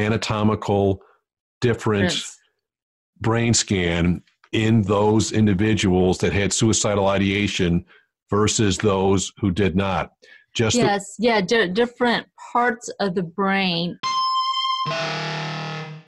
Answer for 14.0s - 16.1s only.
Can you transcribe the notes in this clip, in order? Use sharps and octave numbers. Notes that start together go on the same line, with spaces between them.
C6
D#3 E5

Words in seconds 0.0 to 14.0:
anatomical different Yes. brain scan in those individuals that had suicidal ideation versus those who did not. Just the- yes, yeah, di- different parts of the brain